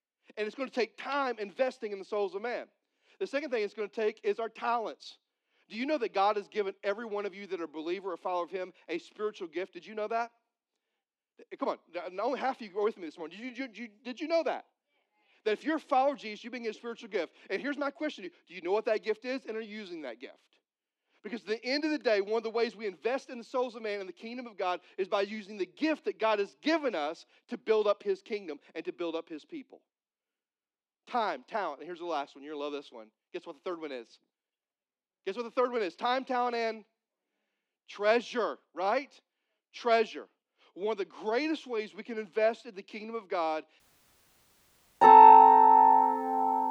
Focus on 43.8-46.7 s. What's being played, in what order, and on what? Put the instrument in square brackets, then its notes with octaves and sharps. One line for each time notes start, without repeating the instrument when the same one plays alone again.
[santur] C4 A4 A5 A#5